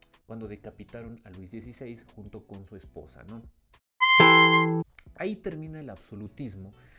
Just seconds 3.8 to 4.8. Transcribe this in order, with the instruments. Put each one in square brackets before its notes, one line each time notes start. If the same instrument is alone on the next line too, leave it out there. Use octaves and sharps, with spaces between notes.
[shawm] C6
[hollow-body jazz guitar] E3 G4 A4